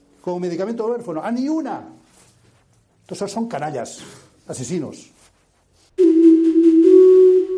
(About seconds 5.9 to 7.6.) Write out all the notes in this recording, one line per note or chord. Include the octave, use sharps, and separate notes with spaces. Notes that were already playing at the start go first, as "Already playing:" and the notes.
F#4
E4
E4
E4
E4
F#4